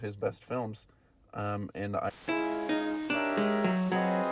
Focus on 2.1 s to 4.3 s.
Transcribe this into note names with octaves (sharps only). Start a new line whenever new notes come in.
G#3 C#4 E4 F4 G#4
D#4
D4 D#4 G4 A#4 C#5 E5
G#3
F#3
F#3 C4 F4 G#4 B4 D#5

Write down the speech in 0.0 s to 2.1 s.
his best films, um, and I